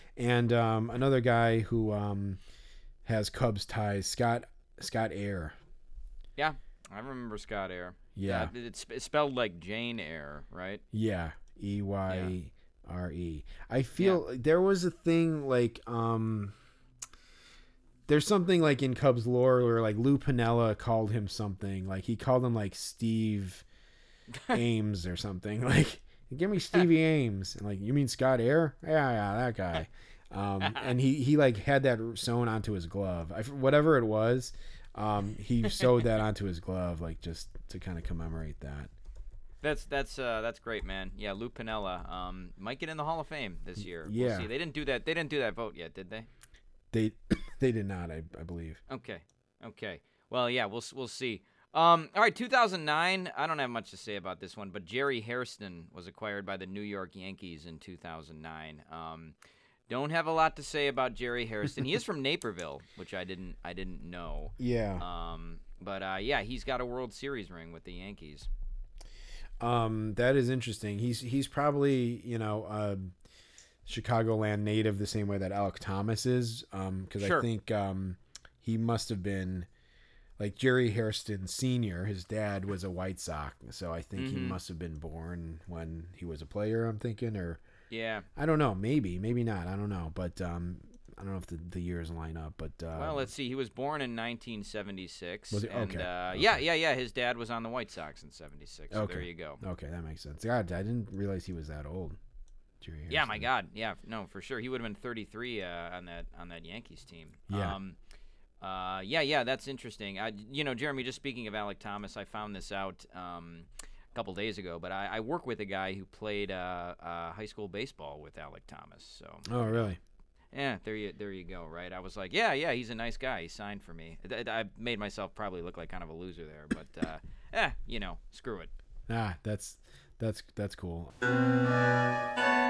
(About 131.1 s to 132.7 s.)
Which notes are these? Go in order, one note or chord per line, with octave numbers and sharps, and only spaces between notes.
B2 C4
D5 D#5 G#5
B3 C#5 E5 A5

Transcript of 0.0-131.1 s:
and um, another guy who um, has Cubs ties, Scott Scott Eyre. Yeah, I remember Scott Eyre. Yeah. Uh, it's, it's spelled like Jane Eyre, right? Yeah, E Y R E. I feel there was a thing like um there's something like in Cubs lore where like Lou Piniella called him something like he called him like Steve Ames or something like give me Stevie Ames and like you mean Scott Eyre yeah yeah that guy um and he he like had that sewn onto his glove I, whatever it was um he sewed that onto his glove like just to kind of commemorate that That's that's uh, that's great, man. Yeah, Lou Piniella um, might get in the Hall of Fame this year. Yeah. we'll see. They didn't do that. They didn't do that vote yet, did they? They they did not I, I believe Okay. Okay. Well, yeah, we'll we'll see. Um, all right, 2009. I don't have much to say about this one, but Jerry Hairston was acquired by the New York Yankees in 2009. Um, don't have a lot to say about Jerry Hairston. he is from Naperville, which I didn't I didn't know. yeah Um, but uh, yeah, he's got a World Series ring with the Yankees. Um, that is interesting. He's he's probably you know a Chicagoland native the same way that Alek Thomas is. Um, because Sure. I think um he must have been like Jerry Hairston Senior. His dad was a White Sox, so I think he must have been born when he was a player. I'm thinking, or Yeah. I don't know, maybe maybe not. I don't know, but um, I don't know if the, the years line up. But uh, Well, let's see. He was born in 1976. Was he? And, Okay. uh, Yeah, yeah, yeah. His dad was on the White Sox in 76. So Okay. there you go. okay, that makes sense. God, I didn't realize he was that old. Jerry Yeah, my. God. Yeah, no, for sure. He would have been 33 uh, on that on that Yankees team. Yeah. Um, uh, yeah, yeah, that's interesting. I, you know, Jeremy, just speaking of Alek Thomas, I found this out. Um, a couple days ago, but I, I work with a guy who played uh, uh, high school baseball with Alek Thomas. So Oh, really? yeah, there you there you go. Right? I was like, yeah, yeah, he's a nice guy. He signed for me. I, I made myself probably look like kind of a loser there, but uh, eh, you know, screw it. Ah, that's that's that's cool.